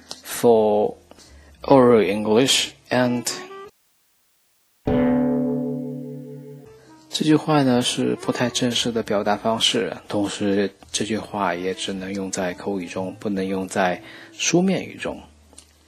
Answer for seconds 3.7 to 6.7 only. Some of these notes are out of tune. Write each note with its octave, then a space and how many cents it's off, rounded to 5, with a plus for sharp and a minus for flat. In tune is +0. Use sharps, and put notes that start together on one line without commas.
D3 -35 B3 +25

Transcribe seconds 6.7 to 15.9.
这句话呢是不太正式的表达方式，同时这句话也只能用在口语中，不能用在书面语中。